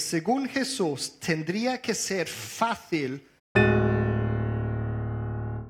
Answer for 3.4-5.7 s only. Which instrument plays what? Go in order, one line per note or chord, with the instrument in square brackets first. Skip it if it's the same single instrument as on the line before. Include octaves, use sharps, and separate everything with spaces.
[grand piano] D1 G#3 F#4 A6 D#7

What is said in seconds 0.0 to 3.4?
según Jesús tendría que ser fácil